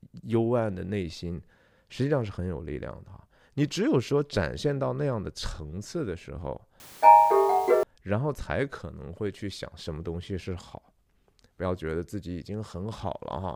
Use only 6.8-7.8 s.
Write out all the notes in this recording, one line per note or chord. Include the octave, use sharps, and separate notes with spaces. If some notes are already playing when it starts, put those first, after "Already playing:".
D#5 G#5 A#5
G4 A4 E5
F#5
F#4 G#4 B4 D#5